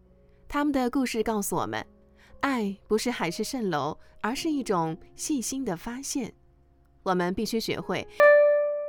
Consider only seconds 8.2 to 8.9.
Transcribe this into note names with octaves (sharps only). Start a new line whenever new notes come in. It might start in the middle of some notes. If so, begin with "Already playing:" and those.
Already playing: D5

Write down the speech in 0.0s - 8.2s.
他们的故事告诉我们，爱不是海市蜃楼，而是一种细心的发现。我们必须学会